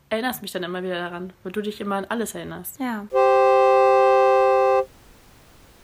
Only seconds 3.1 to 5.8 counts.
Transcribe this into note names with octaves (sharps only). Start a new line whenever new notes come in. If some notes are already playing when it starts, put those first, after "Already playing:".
G4 C5